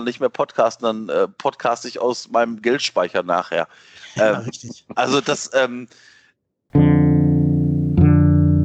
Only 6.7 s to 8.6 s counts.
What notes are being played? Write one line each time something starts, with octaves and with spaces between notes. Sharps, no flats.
F2 D3
F2 D3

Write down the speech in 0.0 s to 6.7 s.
nicht mehr podcasten, dann äh, podcast ich aus meinem Geldspeicher nachher. Ja, ähm, richtig. Also das, ähm,